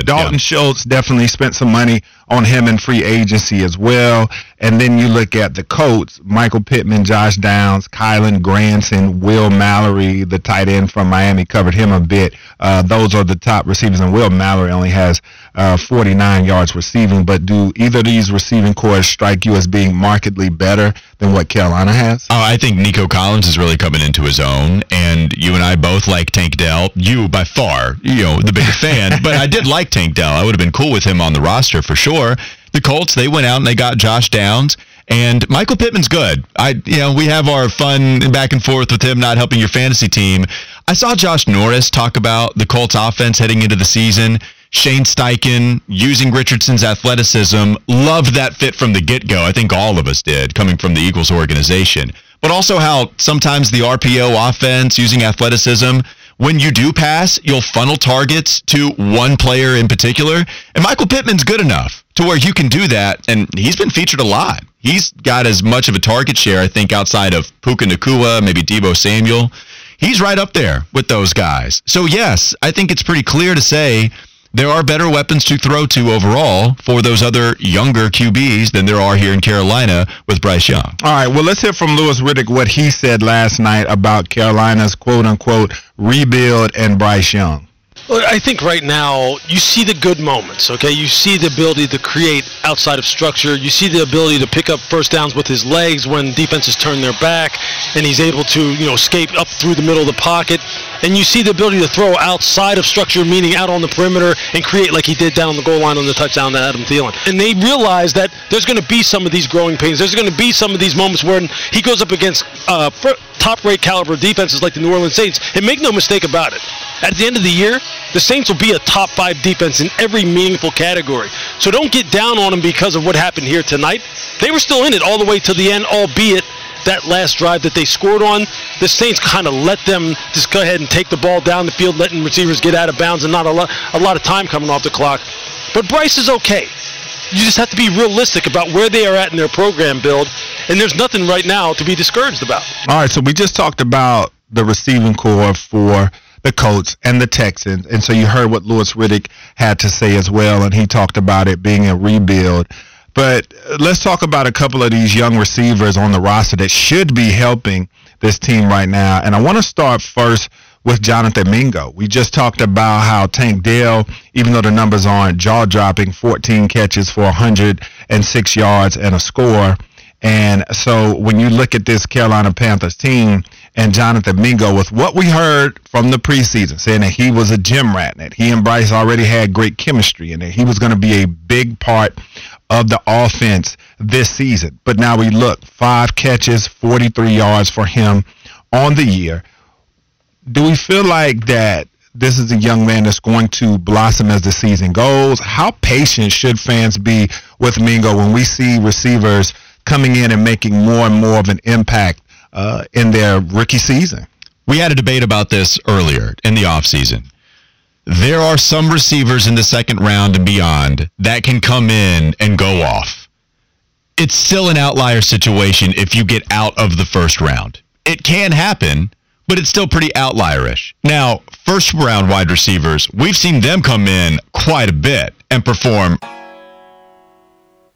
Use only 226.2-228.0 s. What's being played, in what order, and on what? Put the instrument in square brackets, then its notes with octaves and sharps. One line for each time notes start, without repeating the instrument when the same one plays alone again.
[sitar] F#3 E4 C#5 [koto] A#3 [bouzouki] G#5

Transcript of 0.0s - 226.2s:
Dalton yeah. Schultz definitely spent some money on him in free agency as well. And then you look at the Colts, Michael Pittman, Josh Downs, Kylen Granson, Will Mallory, the tight end from Miami, covered him a bit. Uh, those are the top receivers, and Will Mallory only has uh, 49 yards receiving. But do either of these receiving corps strike you as being markedly better than what Carolina has? Oh, I think Nico Collins is really coming into his own, and you and I both like Tank Dell. You by far, you know, the bigger fan, but I did like Tank Dell. I would have been cool with him on the roster for sure. The Colts, they went out and they got Josh Downs. And Michael Pittman's good. I, you know, we have our fun back and forth with him not helping your fantasy team. I saw Josh Norris talk about the Colts offense heading into the season. Shane Steichen using Richardson's athleticism. Loved that fit from the get go. I think all of us did, coming from the Eagles organization. But also how sometimes the RPO offense using athleticism, when you do pass, you'll funnel targets to one player in particular. And Michael Pittman's good enough to where you can do that. And he's been featured a lot. He's got as much of a target share, I think, outside of Puka Nacua, maybe Deebo Samuel. He's right up there with those guys. So, yes, I think it's pretty clear to say there are better weapons to throw to overall for those other younger QBs than there are here in Carolina with Bryce Young. All right, well, let's hear from Louis Riddick what he said last night about Carolina's quote unquote rebuild and Bryce Young. Well, I think right now you see the good moments, okay? You see the ability to create outside of structure. You see the ability to pick up first downs with his legs when defenses turn their back and he's able to, you know, escape up through the middle of the pocket. And you see the ability to throw outside of structure, meaning out on the perimeter and create like he did down on the goal line on the touchdown to Adam Thielen. And they realize that there's going to be some of these growing pains. There's going to be some of these moments when he goes up against uh, top-rate caliber defenses like the New Orleans Saints. And make no mistake about it, at the end of the year, the Saints will be a top five defense in every meaningful category. So don't get down on them because of what happened here tonight. They were still in it all the way to the end, albeit that last drive that they scored on, the Saints kind of let them just go ahead and take the ball down the field, letting receivers get out of bounds and not a lot, a lot of time coming off the clock. But Bryce is okay. You just have to be realistic about where they are at in their program build, and there's nothing right now to be discouraged about. All right, so we just talked about the receiving corps for the Colts and the Texans. And so you heard what Louis Riddick had to say as well, and he talked about it being a rebuild. But uh, let's talk about a couple of these young receivers on the roster that should be helping this team right now. And I want to start first with Jonathan Mingo. We just talked about how Tank Dell, even though the numbers aren't jaw dropping, 14 catches for 106 yards and a score. And so when you look at this Carolina Panthers team, and Jonathan Mingo with what we heard from the preseason, saying that he was a gym rat, and that he and Bryce already had great chemistry, and that he was going to be a big part of the offense this season. But now we look, five catches, 43 yards for him on the year. Do we feel like that this is a young man that's going to blossom as the season goes? How patient should fans be with Mingo when we see receivers coming in and making more and more of an impact uh, in their rookie season? We had a debate about this earlier in the offseason. There are some receivers in the second round and beyond that can come in and go off. It's still an outlier situation if you get out of the first round. It can happen, but it's still pretty outlierish. Now, first round wide receivers, we've seen them come in quite a bit and perform